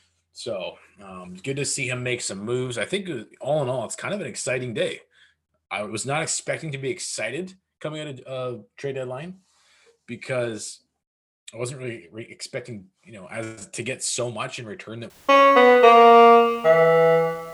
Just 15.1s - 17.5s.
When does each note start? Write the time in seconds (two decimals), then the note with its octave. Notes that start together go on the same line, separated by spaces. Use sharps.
15.29 C#4
15.56 B3
15.83 A#3
16.65 E3